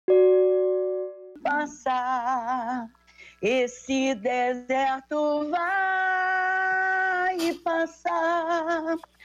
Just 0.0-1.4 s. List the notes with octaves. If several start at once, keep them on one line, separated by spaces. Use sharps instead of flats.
F#4 D5